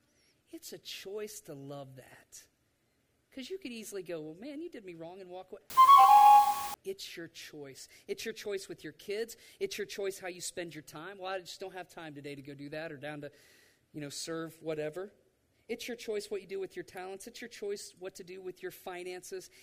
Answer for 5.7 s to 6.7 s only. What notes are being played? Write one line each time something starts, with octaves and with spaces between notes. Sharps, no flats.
C6
C#6
G5
G#5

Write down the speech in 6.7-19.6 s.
It's your choice. It's your choice with your kids. It's your choice how you spend your time. Well, I just don't have time today to go do that or down to, you know, serve whatever. It's your choice what you do with your talents. It's your choice what to do with your finances.